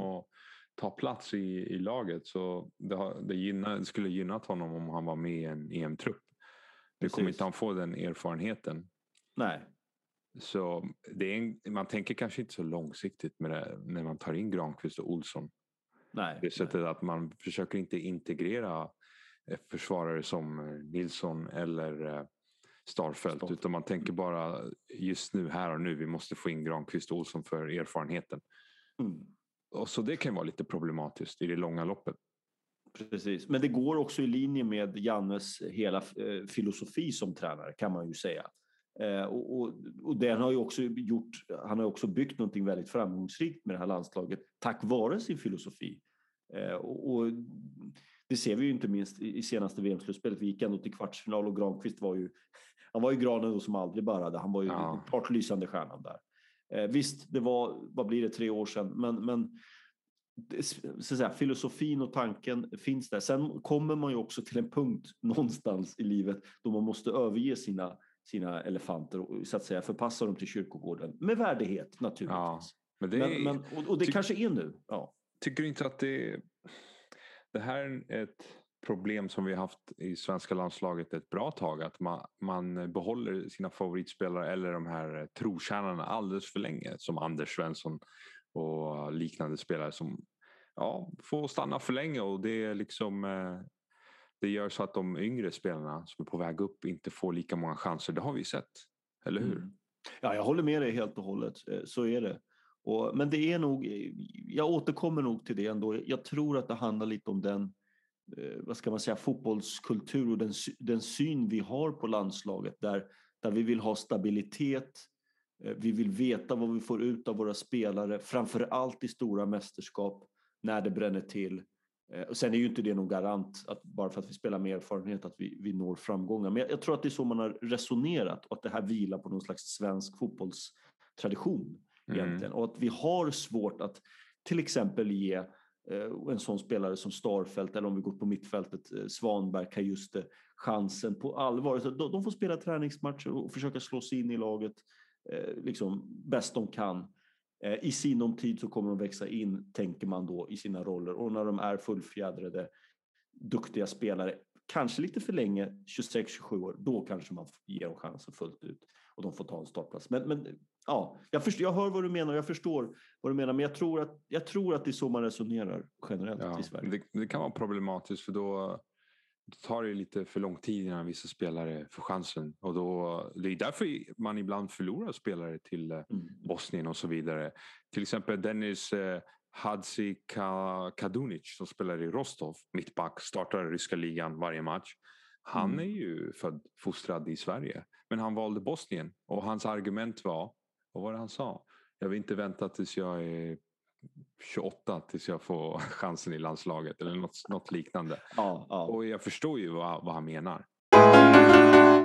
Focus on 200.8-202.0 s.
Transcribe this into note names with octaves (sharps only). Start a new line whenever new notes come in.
A2 G#3 G#4 B4
C#4 F4
D4 F#4
F4
D4 F#4
D4 F#4